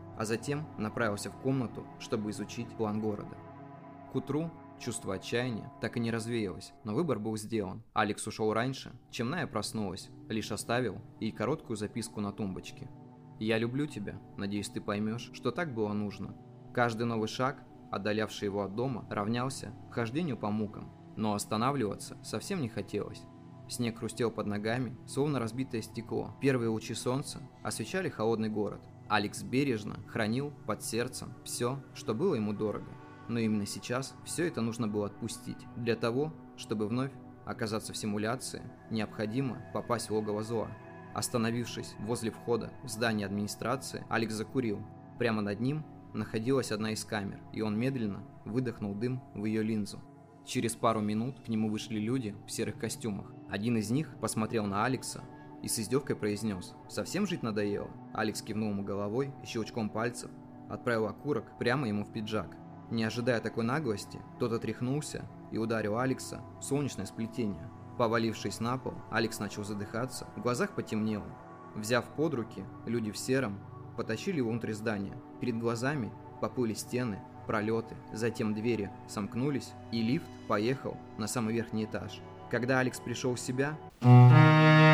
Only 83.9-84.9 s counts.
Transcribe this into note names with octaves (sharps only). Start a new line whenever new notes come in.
B2
D#3